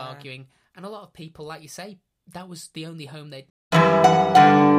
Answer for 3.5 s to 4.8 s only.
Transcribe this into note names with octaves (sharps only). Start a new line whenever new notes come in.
F#2 E3 G3 E5
F#5
G2 D3 G3 F#5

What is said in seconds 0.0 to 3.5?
arguing, and a lot of people, like you say, that was the only home they'd